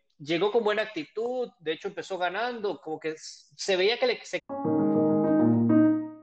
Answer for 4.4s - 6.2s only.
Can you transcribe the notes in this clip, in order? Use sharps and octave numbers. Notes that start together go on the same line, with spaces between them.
C#4
D#3
G#3
D#3
G#3
D#4
A#2
A#2
D#4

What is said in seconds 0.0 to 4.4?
llegó con buena actitud, de hecho empezó ganando, como que se veía que le, se